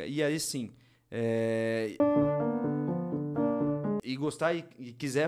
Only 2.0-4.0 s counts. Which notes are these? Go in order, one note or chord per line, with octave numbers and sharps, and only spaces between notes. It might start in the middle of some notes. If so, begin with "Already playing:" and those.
Already playing: D4
D3
A#3 B3
D3
F3
D3
A#3 D4
D3
G#3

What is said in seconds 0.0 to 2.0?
E aí sim, é,